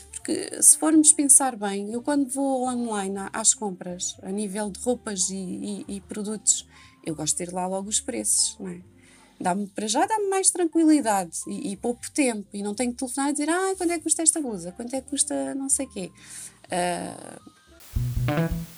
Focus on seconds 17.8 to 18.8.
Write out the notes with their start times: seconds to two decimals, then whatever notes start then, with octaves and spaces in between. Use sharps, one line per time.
17.96 B2
18.16 B2
18.28 D3
18.37 E3
18.51 E3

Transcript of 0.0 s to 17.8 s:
Porque se formos pensar bem, eu quando vou online às compras, a nível de roupas e, e, e produtos, eu gosto de ter lá logo os preços, não é? Dá-me, para já dá-me mais tranquilidade e, e pouco tempo e não tenho que telefonar e dizer ah, quanto é que custa esta blusa, quanto é que custa não sei quê. Uh,